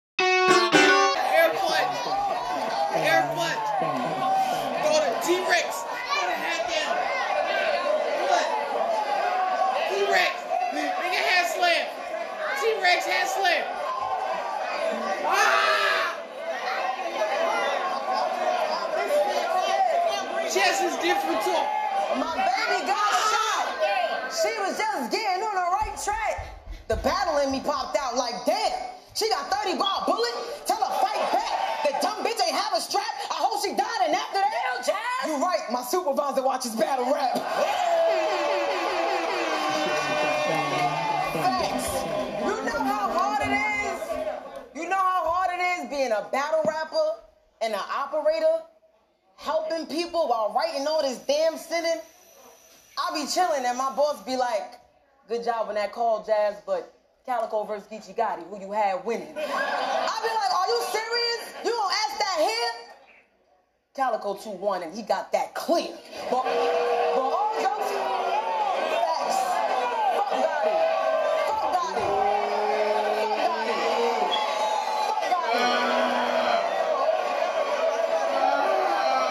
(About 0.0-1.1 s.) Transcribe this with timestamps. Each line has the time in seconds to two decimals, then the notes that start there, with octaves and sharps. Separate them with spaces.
0.20 F#4
0.48 A3 F4
0.73 C4 D4 D#4 F#4 G4
0.89 C#5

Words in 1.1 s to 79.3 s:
T-Rex. Throw the hat down. What? T-Rex. Nigga hat slam. T-Rex hat slam. Ah! Chess is different too. My baby got shot. She was just getting on the right track. The battle in me popped out like, damn, she got 30 by a bullet. Tell her fight back. That dumb bitch ain't have a strap. I hope she died and after that. Hell, Jazz. You right. My supervisor watches battle rap. Facts. You know how hard it is. You know how hard it is being a battle rapper and an operator, helping people while writing all this damn sitting. I'll be chilling and my boss be like, good job on that call, Jazz, but Calicoe versus Geechi Gotti, who you had winning. I'll be like, are you serious? You don't that here? Calicoe 2-1 and he got that clear. But, but all jokes, facts. Fuck Gotti. Fuck Gotti. Fuck Gotti. Fuck